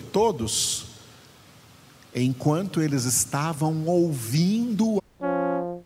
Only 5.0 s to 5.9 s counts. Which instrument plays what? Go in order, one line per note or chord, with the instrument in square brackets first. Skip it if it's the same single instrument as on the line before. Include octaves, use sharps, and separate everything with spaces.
[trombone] F3 [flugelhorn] C#4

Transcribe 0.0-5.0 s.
todos enquanto eles estavam ouvindo